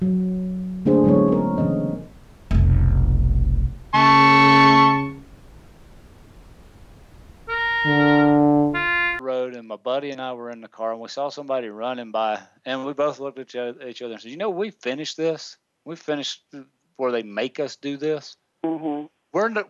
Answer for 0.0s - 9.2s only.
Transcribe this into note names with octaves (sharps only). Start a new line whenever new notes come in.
F#3
D3 A3 A#3 D4 G#4 C5
D3 F#3 G#3 B3 E4 C#5
C#4 A#4
C#3 E3 C4 D#5
F1 B1
C#3 A5 C#6
A#4
D3
F4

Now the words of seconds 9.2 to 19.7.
road and my buddy and I were in the car and we saw somebody running by and we both looked at each other, each other and said you know we finished this we finished where they make us do this hmm we're